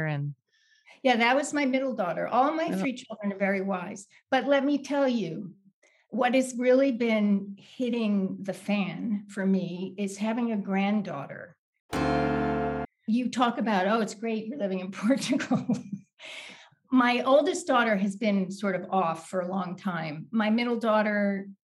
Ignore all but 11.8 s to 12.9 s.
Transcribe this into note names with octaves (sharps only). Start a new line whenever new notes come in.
F1 D2 C4 F4 A4 C5 F5